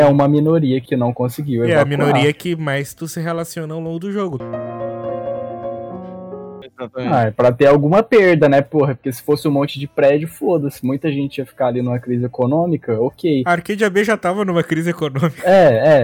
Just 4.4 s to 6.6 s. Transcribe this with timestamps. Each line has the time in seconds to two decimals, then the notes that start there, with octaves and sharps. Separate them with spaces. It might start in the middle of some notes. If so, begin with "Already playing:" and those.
Already playing: A#2 C5
4.53 D#5
4.66 F4
4.80 C#5
5.04 C#5
5.08 F4 C5
5.26 C#5
5.35 C5
5.50 F4
5.63 C#5
5.90 F#3
6.32 G#4